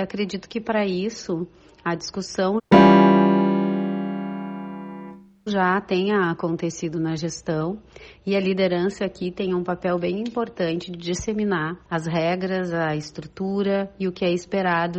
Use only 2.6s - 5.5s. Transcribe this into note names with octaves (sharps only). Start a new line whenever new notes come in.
E3 G3 C#4 F4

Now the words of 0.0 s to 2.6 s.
acredito que para isso a discussão